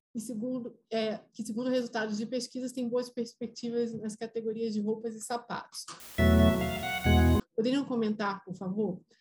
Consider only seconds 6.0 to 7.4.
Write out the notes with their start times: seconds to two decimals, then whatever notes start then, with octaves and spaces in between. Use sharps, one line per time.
6.18 E2 B2 F#3 A3 E5
6.39 E5
6.61 F5
6.83 F#5
7.04 E2 B2 G#3 F#5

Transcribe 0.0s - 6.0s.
e segundo, é, que segundo resultados de pesquisas tem boas perspectivas nas categorias de roupas e sapatos.